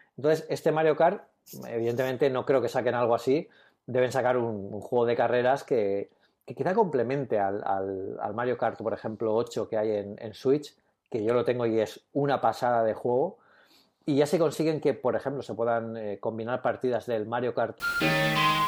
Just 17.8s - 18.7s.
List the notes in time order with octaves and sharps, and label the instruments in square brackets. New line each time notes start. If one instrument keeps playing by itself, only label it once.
[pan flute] F6
[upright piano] D#3 [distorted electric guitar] A3 [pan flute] C#5
[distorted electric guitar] G#3 [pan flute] C6